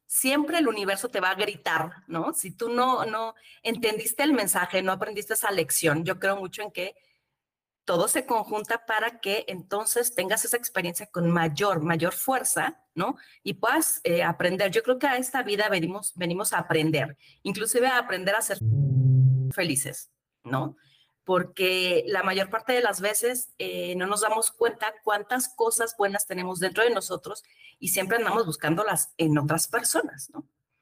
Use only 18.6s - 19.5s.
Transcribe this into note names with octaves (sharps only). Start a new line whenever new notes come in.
A2
C#3
C3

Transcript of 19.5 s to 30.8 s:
felices, ¿no? Porque la mayor parte de las veces eh, no nos damos cuenta cuántas cosas buenas tenemos dentro de nosotros y siempre andamos buscándolas en otras personas, ¿no?